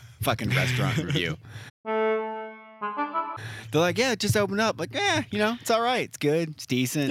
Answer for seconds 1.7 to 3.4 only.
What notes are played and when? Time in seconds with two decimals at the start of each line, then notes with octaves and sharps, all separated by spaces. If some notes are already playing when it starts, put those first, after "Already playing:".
1.86 A3
2.81 G#3
2.97 D4
3.14 E4